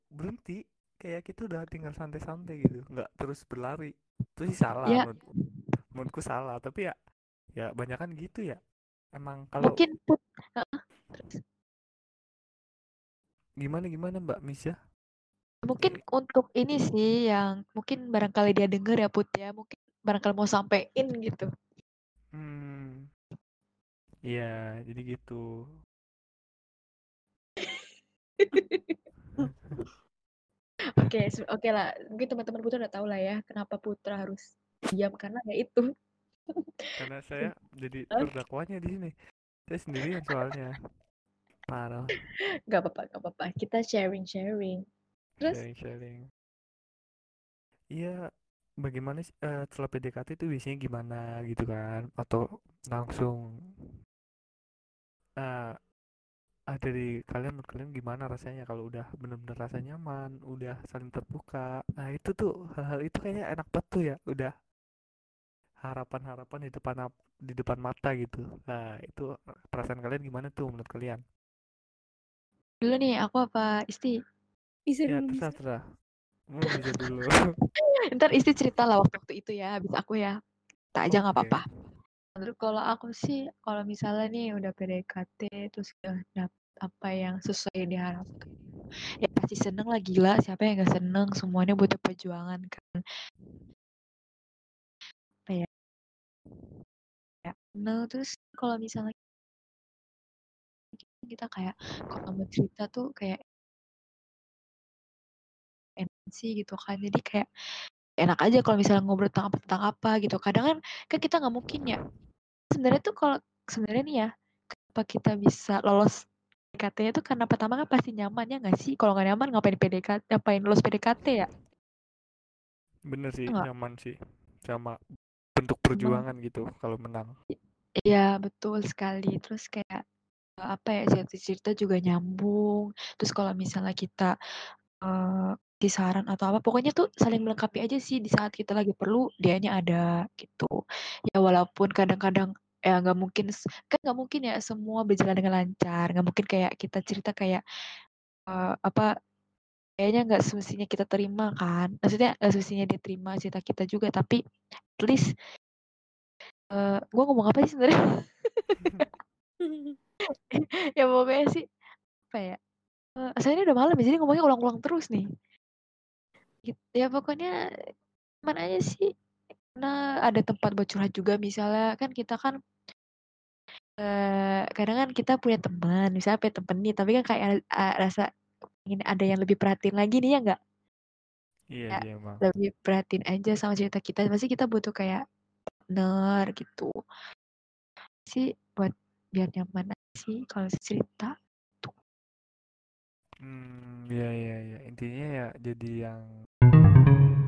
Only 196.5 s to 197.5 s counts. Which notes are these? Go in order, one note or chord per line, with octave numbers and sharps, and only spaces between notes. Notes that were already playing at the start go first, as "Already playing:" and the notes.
B2
D#3
G2
C3
C#3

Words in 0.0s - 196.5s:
berhenti kayak kita udah tinggal santai-santai gitu. Nggak terus berlari. Itu sih salah Ya. menurutku menurutku salah. Tapi ya ya banyak kan gitu ya. Emang kalau mungkin put gimana gimana Mbak Misha mungkin untuk ini sih yang mungkin barangkali dia denger ya put ya. Mungkin barangkali mau sampein gitu. Hmm. Iya jadi gitu oke oke lah. Mungkin teman-teman putra udah tahu lah ya kenapa putra harus diam karena ya itu. Karena saya jadi terdakwanya di sini. Saya sendirian soalnya. Parah. Nggak apa-apa nggak apa-apa. Kita sharing sharing. Terus? Sharing sharing. Iya bagaimana eh, setelah PDKT itu biasanya gimana gitu kan? Atau langsung ah ah, dari kalian menurut kalian gimana rasanya kalau udah bener-bener rasa nyaman udah saling terbuka? Nah itu tuh hal-hal itu kayaknya enak banget tuh ya udah harapan-harapan di depan di depan mata gitu. Nah itu perasaan kalian gimana tuh menurut kalian? Dulu nih aku apa Isti? Bisa ya dulu terserah terserah. Hmm, bisa dulu. Ntar Isti cerita lah waktu waktu itu ya habis aku ya. Tak aja nggak Oke. apa-apa Menurut kalau aku sih kalau misalnya nih udah PDKT terus udah dapet apa yang sesuai diharapkan ya pasti seneng lah gila. Siapa yang gak seneng? Semuanya butuh perjuangan kan? Apa ya? Ya nah terus kalau misalnya kita kayak kalau mau cerita tuh kayak emosi gitu kan. Jadi kayak enak aja kalau misalnya ngobrol tentang apa tentang apa gitu. Kadang kan kan kita nggak mungkin ya. Sebenarnya tuh kalau sebenarnya nih ya kenapa kita bisa lolos PDKT itu karena pertama kan pasti nyaman ya nggak sih? Kalau nggak nyaman ngapain PDKT ngapain lolos PDKT ya? Bener sih Enggak. nyaman sih. Sama bentuk perjuangan gitu kalau menang. Iya betul sekali. Terus kayak eh, apa ya cerita-cerita juga nyambung. Terus kalau misalnya kita eh saran atau apa pokoknya tuh saling melengkapi aja sih di saat kita lagi perlu dianya ada gitu. Ya walaupun kadang-kadang ya nggak mungkin kan nggak mungkin ya semua berjalan dengan lancar nggak mungkin kayak kita cerita kayak eh, apa kayaknya nggak semestinya kita terima kan maksudnya nggak semestinya dia terima cerita kita juga tapi at least eh gue ngomong apa sih sebenarnya? Ya pokoknya sih apa ya eh saya ini udah malam ya jadi ngomongnya ulang-ulang terus nih gitu. Ya pokoknya aman aja sih. Karena ada tempat buat curhat juga misalnya kan kita kan eh kadang kan kita punya teman misalnya punya temen nih tapi kan kayak eh, rasa ingin ada yang lebih perhatiin lagi nih ya nggak? Iya Ya. emang. lebih perhatiin aja sama cerita kita. Pasti kita butuh kayak partner gitu. Sih buat biar nyaman sih kalau cerita Hmm, ya ya ya. Intinya ya jadi yang